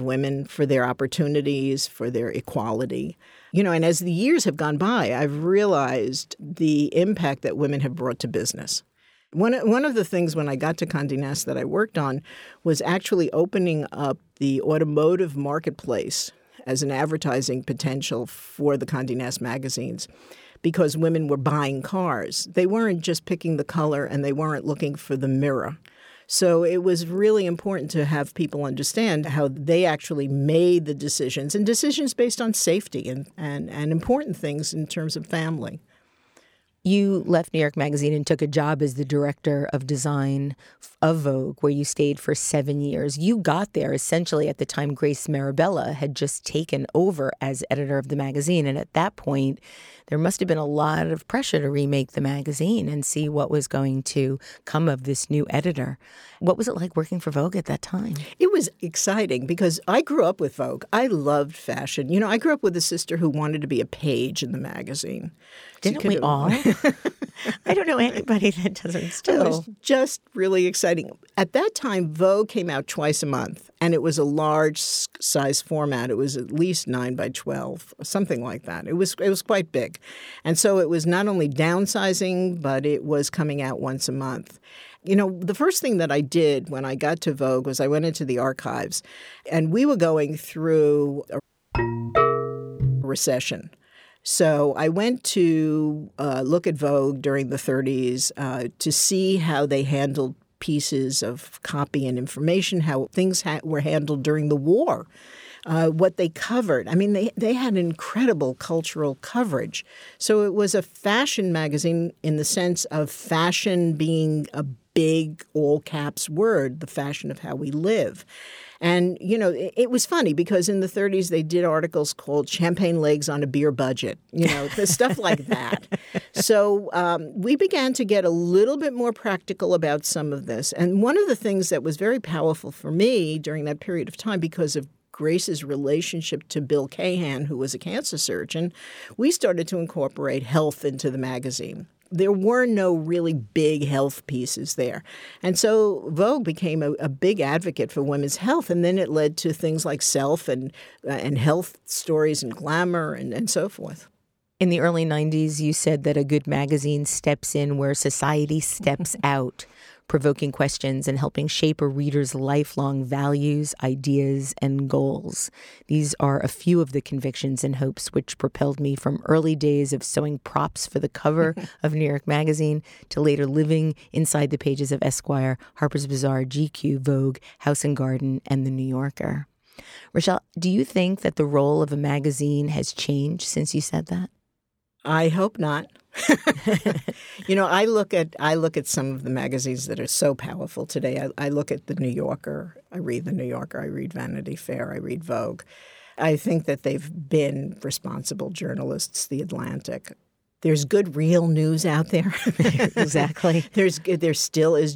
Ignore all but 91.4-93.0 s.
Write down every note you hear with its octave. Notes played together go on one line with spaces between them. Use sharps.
A#2 F4 A#5
C3 G#4 A#4 E5
C3 D#4